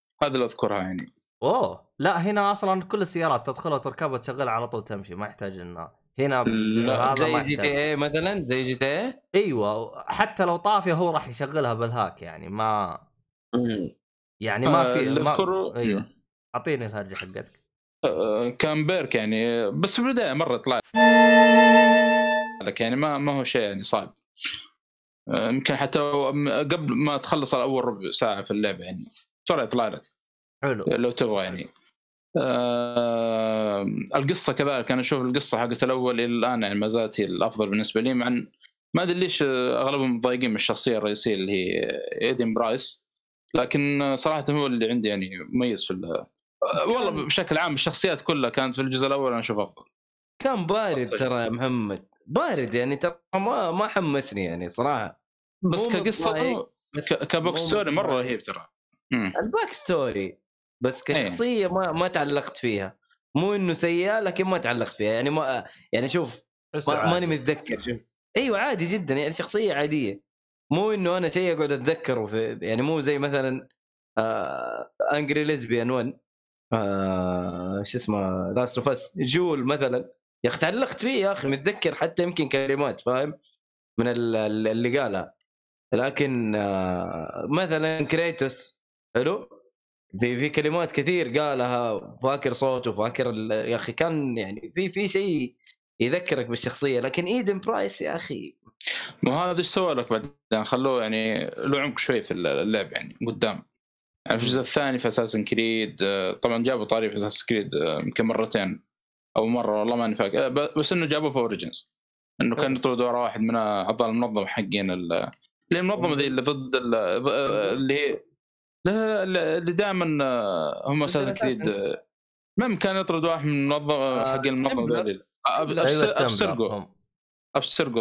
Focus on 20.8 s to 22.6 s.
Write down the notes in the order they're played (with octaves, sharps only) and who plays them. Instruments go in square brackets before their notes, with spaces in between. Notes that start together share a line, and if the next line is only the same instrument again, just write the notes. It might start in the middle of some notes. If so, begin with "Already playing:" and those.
[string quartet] A#3 A4 [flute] D#5 [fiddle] A5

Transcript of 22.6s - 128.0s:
لك يعني ما ما هو شيء يعني صعب. آه، يمكن حتى قبل ما تخلص اول ربع ساعة في اللعبة يعني بسرعة يطلع لك. حلو. لو تبغى يعني. آه القصة كذلك. أنا أشوف القصة حقت الأول إلى الآن يعني ما زالت هي الأفضل بالنسبة لي مع ما أدري ليش أغلبهم متضايقين من الشخصية الرئيسية اللي هي إيدن برايس. لكن صراحة هو اللي عندي يعني مميز في آه، والله بشكل عام الشخصيات كلها كانت في الجزء الأول أنا أشوف أفضل. كان بارد ترى يا محمد. بارد يعني ترى ما ما حمسني يعني صراحة. بس كقصة ك back story مرة. رهيب ترى. ال back story. بس كشخصية ما ما تعلقت فيها. مو إنه سيئة لكن ما تعلقت فيها. يعني ما يعني شوف ما. ماني متذكر. شوف. أيوه عادي جدا. يعني شخصية عادية. مو إنه أنا شيء أقعد أتذكره في يعني مو زي مثلا آه angry lesbian 1 آه شو اسمه Last of Us Joel مثلا. يا أخي تعلقت فيه يا أخي متذكر. حتى يمكن كلمات فاهم؟ من ال- ال- اللي قالها. لكن آه مثلا Kratos حلو؟ في في كلمات كثير قالها فاكر صوته فاكر يا أخي كان يعني في في شيء يذكرك بالشخصية لكن Aiden Pearce يا أخي. مو هذا إيش سوى لك بعدين؟ خلوه يعني له عمق شوي في اللعب يعني قدام. يعني في الجزء الثاني في Assassin's Creed طبعا جابوا طاري في Assassin's Creed آه، يمكن مرتين أو مرة والله ماني فاكر. آه، بس إنه جابوه في Origins إنه كان يطرد ورا واحد من أعضاء المنظمة حقين ال- اللي المنظمة ذي اللي ضد ال- آه، اللي هي لا لا دائما هم Assassin's Creed آه، المهم كان يطرد واحد من المنظمه آه، حقين المنظمه هم. Abstergo